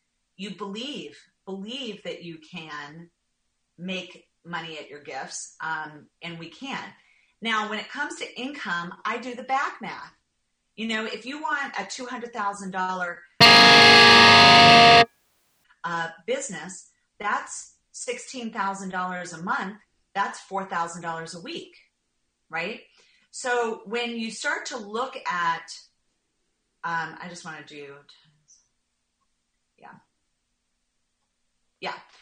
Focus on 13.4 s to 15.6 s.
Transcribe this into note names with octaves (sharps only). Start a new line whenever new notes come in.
A#3 G#4